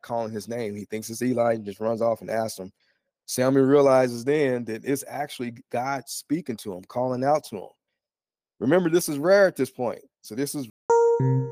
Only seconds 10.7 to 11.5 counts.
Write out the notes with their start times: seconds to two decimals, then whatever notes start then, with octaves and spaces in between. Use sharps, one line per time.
10.90 A#4
11.20 C3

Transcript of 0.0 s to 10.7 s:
calling his name. He thinks it's Eli, and just runs off and asks him. Samuel realizes then that it's actually God speaking to him, calling out to him. Remember, this is rare at this point. So this is